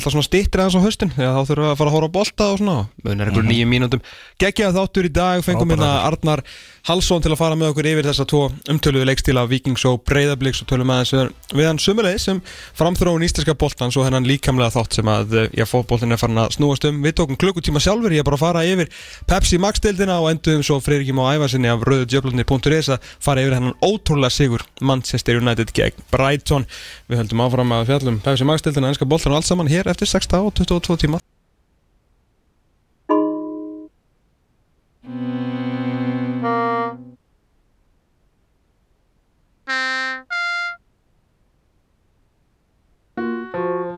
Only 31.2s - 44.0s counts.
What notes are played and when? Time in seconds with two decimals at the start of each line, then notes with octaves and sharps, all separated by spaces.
33.09 D#4 F4 G#4 D#5 B5 C6
35.07 B2 B3 C4
36.43 A#3
39.68 C4
40.31 F5
43.17 A#3 F4 F#4
43.54 F3 F#4 C5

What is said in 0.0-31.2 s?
alltaf svona stýttir aðeins á þegar þá þurfum við að fara að hóra á bolta og svona. Mun er einhver Mhm. nýjum mínútum. Gekkja þáttur í dag, fengum bara hérna Arnar Halsson til að fara með okkur yfir þessa tvo umtöluðu leikstíla Vikings og Breiðabliks og tölum aðeins við, við hann sumulegis sem framþróun íslenska boltans og hennan líkamlega þátt sem að eh, já, fótboltin er farin að snúast um. Við tókum klukkutíma sjálfur, ég er bara að fara yfir Pepsi Max-deildina og endum svo Freirikim á æfarsinni af rauðudjöflunni.is að fara yfir hennan ótrúlega sigur Manchester United gegn Brighton. Við höldum áfram að fjallum Pepsi Max-deildina, ennska boltan og allt saman hér eftir 6 og 22 tíma.